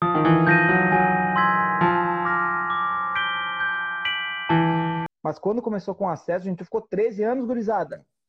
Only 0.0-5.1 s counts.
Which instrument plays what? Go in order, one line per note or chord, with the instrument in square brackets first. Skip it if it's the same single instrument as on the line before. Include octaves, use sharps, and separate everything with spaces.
[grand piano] F3 [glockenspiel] D#6
[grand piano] D#3
E3
[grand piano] F3 [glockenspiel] G6 A#6 D#7
[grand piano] F#3
[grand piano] F#3 [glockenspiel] G#5
[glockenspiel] C6 E6 G#6 B6
[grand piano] F3 [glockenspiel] A5
[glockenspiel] D6 F6 A#6
D6
G6 B6 D7 G7
G6
B6 D7 F#7
[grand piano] E3 [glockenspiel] A5